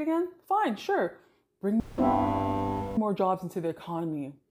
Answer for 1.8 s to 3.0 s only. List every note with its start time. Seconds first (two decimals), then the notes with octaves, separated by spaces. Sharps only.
1.98 G2 B3 C4 E4